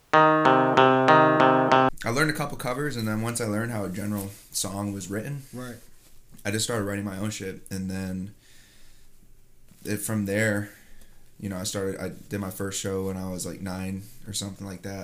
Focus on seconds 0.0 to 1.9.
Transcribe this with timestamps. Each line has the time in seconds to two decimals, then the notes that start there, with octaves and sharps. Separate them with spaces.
0.14 D#3
0.45 C3
0.77 C3
1.08 D#3
1.40 C3
1.72 C3